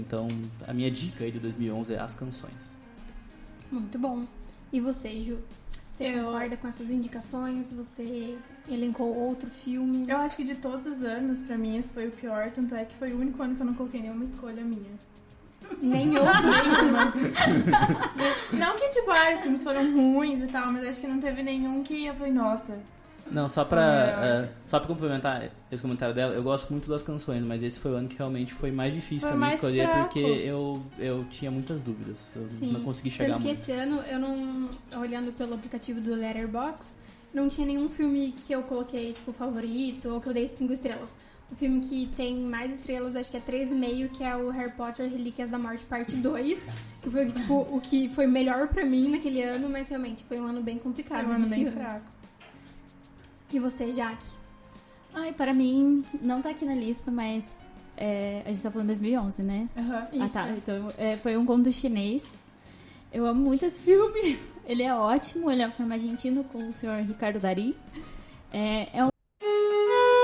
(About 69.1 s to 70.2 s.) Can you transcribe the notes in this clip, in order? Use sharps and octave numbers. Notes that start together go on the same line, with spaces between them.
G#4
B4